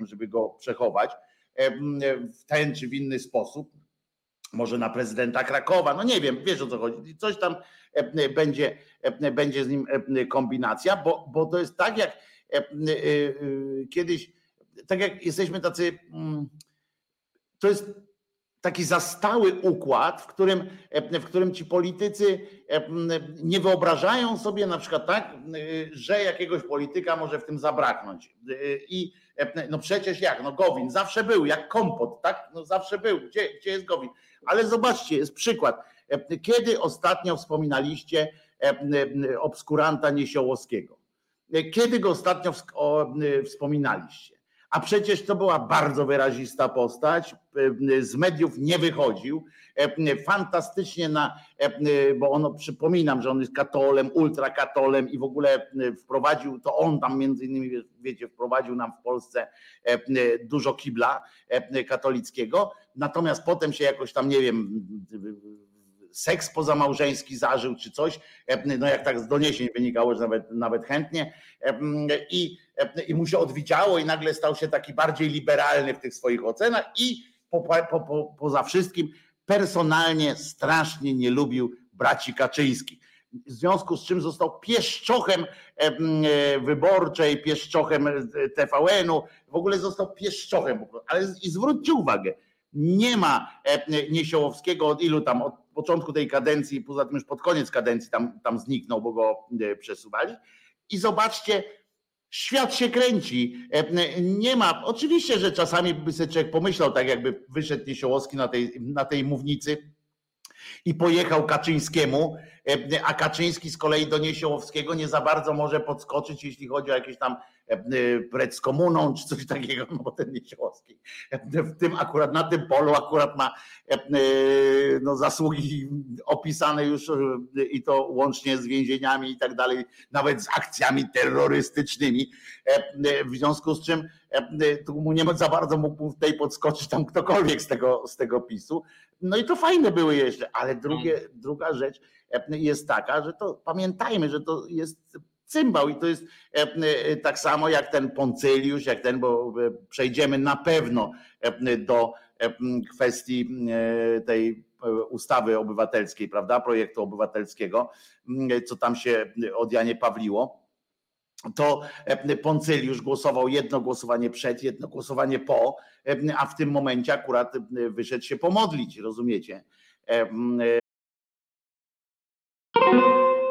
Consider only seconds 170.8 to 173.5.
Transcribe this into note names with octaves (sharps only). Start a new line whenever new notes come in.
A#4
C5
F#4
B3
C5